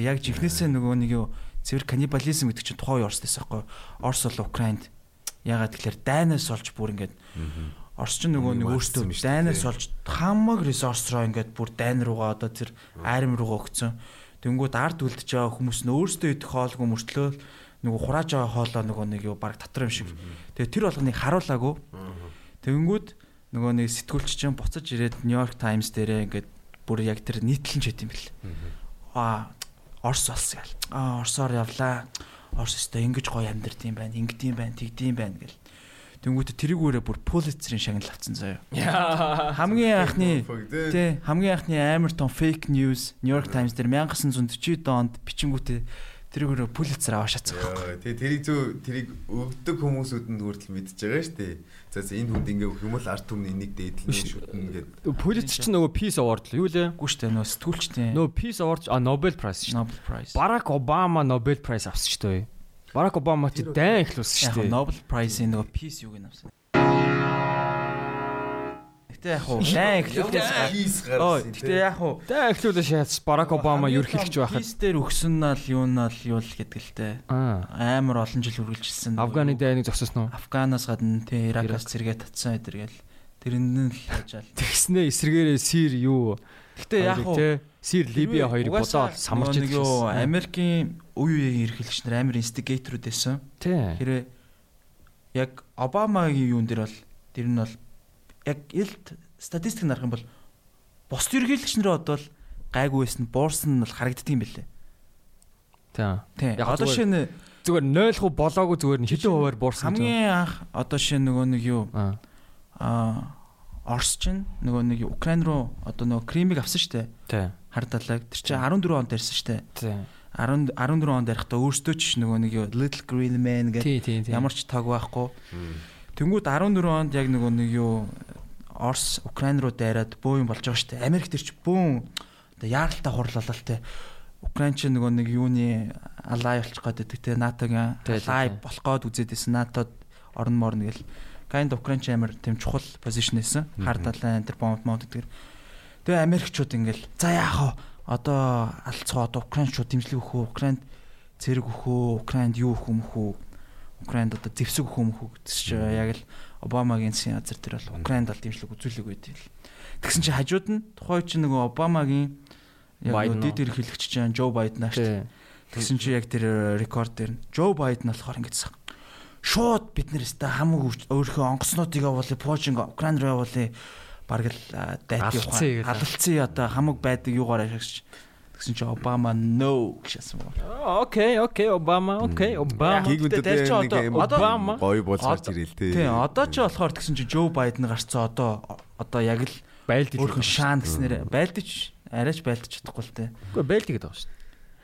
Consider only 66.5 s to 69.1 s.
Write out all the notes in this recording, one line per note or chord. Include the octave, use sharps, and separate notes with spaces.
B1 C#3 F3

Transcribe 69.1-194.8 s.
Гэтэ яг хуу Хийс Ой, гарсан. гэтэ яг хуу Дайн эхлүүлээ шаац Барак Обама ерөнхийлөгч байхад Peace дээр өгсөн нь л юу нь л юу л гэдэг л те. аа Амар олон жил үргэлжилсэн. Афганы дайныг зогсоосон уу? Афганаас гадна те Иракаас зэрэг татсан эдэргээл тэрэнд нь л хаажаал. Тэгснээ эсрэгээрээ Сир юу? Гэтэ яг хуу Сир Либия хоёрыг бодоод самарч идчихсэн. Америкийн үе үеийн ерхийлэгч нар амар инстигаторуд байсан. Тий. Яг Обамагийн юун дээр бол тэр нь бол яг ил статистик нарах юм бол бос ерхийлэгч нар бодвол гайгүй байсан буурсан нь бол харагддаг юм билээ. Тий. Тий. Яг Одоо шинэ Зүгээр 0 хуу болоогүй зүгээр нь хэдэн хуваар буурсан хамгийн анх одоо шинэ нөгөө нэг юу Аа. Орос чинь нөгөө нэг Украин руу одоо нөгөө Кримийг авсан штэ. Тий. Хардалаг. Тэр чинь 14 онд ярьсан штэ. Тий. 10 14 онд ярихдаа өөртөө ч нөгөө нэг юу Little Green Man тий. ямар ч таг байхгүй. Тэнгүүд 14 онд яг нөгөө нэг юу Орос Украин руу дайраад бөө юм болж байгаа штэ. Америк тэр ч бөөн одоо яаралтай хурлалал те. Украин ч нөгөө нэг юуны алай болчих гээд те НАТОгийн алай болох гээд үзээд байсан НАТОд орон морн гэл kind Украин ч амар тэм чухал позишн байсан хар далайн тэр бомб мод гэдэг. Тэгээ Америкчууд ингээл за яах вэ? Одоо алцгаа одоо Украинчууд дэмжлэг өгөх үү? Украинд зэрэг өгөх үү? Украинд юу өгөх юм хүү? Украинд одоо зэвсэг өгөх юм хүү чи яг л Обамагийн засгийн газар тэр бол Украинд бол дэмжлэг үзүүлэг байдгийг. Тэгсэн чи хажууд нь тухайн үе чи нөгөө Обамагийн яг нөгөө дид эрхлэгч чинь Жо Байден ааш. Тэгсэн чи яг тэр рекорд дээр нь Жо Байден болохоор ингэсэн. Шууд бид нэрстэй хамаг өөрийнхөө онгоцнуудыг явуулъя, Польшинг, Украин руу явуулъя. Бараг л а, дайт Алдсан явах. гээл. Алдсан одоо хамаг байдаг юугаар ашигч. Тэгсэн чи Обама no гэшсэн байна. Окей, окей, Обама, окей, Обама. Тэр чи одоо- гоё Одоо- ирэл тээ. Тий, одоо ч болохоор тэгсэн чи Жо Байден гарцсан одоо одоо яг л Байлд өөрхөн шаан гэснээр байлдаж арайч байлдаж чадахгүй л те. Үгүй байлд гэдэг байгаа шүү